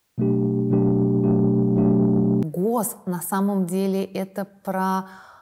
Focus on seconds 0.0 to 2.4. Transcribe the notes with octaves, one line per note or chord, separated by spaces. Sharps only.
B2 F#3 A3 D4 G4
B2 F#3 A3 D4 G4
B2 F#3 A3 D4 G4
B2 F#3 A3 D4 G4